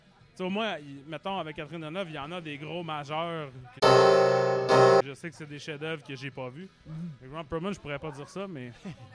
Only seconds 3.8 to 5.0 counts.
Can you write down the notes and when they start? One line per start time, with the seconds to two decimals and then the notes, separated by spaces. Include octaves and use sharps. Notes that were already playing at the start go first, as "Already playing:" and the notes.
3.82 C3 D#3 F#3 A4
4.69 C3 D#3 F#3